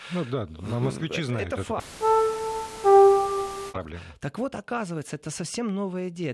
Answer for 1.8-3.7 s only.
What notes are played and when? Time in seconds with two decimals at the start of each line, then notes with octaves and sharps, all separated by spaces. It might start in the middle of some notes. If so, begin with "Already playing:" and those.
2.02 A4
2.85 G4